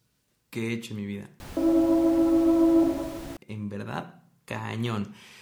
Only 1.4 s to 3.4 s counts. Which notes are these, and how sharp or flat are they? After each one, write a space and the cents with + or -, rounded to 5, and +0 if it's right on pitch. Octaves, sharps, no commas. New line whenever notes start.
C#4 +0 E4 +0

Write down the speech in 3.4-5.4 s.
En verdad, cañón.